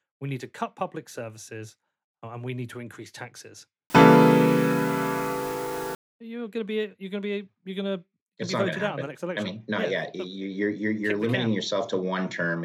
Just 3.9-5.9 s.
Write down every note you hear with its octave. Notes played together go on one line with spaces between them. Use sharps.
C#3 E3 G3 A#3 A4 B4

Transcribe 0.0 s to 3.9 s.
We need to cut public services, uh, and we need to increase taxes."